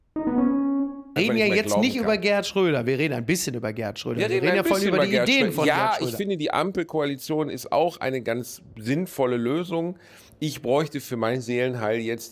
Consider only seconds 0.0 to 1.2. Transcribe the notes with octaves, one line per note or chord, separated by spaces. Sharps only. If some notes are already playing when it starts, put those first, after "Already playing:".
D#4
B3
C#4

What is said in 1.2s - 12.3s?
reden ja jetzt nicht kann. über Gerhard Schröder, wir reden ein bisschen über Gerhard Schröder. Wir, wir reden, ja voll über die Ideen Schröder. von ja, Gerhard Schröder. Ja, ich finde, die Ampelkoalition ist auch eine ganz sinnvolle Lösung ich bräuchte für mein Seelenheil jetzt